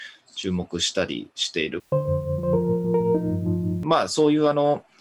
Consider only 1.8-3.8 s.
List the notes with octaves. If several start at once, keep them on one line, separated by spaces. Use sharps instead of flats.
D3 C5
F2
F2
F3
C5
F3 A#4
A2
F3
A#4
A2
F3 D#4
G2
F3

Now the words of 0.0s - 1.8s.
注目したりしている。